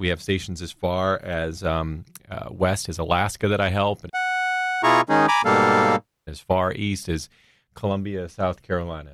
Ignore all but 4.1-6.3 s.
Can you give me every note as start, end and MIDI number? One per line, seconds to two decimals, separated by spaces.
4.14 4.82 78
4.83 5.01 47
4.83 5.01 64
4.83 5.01 65
4.83 5.01 68
4.83 5.01 82
4.83 5.01 85
5.09 5.26 51
5.09 5.26 56
5.09 5.26 61
5.09 5.26 63
5.09 5.26 68
5.28 5.42 80
5.28 5.42 82
5.28 5.42 83
5.28 5.42 86
5.45 5.96 44
5.45 5.96 47
5.45 5.96 55
5.45 5.96 58
5.45 5.96 69
5.45 5.96 77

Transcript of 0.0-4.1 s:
We have stations as far as um, uh, west as Alaska that I help, and